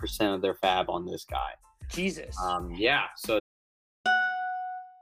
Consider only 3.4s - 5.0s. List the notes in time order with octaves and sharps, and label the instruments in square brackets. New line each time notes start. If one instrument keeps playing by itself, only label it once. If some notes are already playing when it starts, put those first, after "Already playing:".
[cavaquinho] F#5